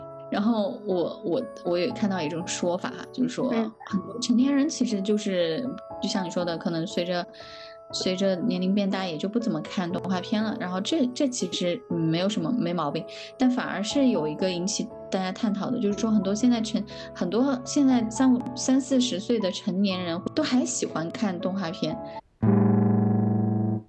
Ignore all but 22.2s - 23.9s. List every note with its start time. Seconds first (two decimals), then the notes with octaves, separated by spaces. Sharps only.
22.43 A2 G3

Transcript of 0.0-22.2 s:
然后我我我也看到一种说法，就是说很多成年人其实就是就像你说的，可能随着随着年龄变大，也就不怎么看动画片了。然后这这其实没有什么没毛病，但反而是有一个引起大家探讨的，就是说很多现在成很多现在三五三四十岁的成年人都还喜欢看动画片。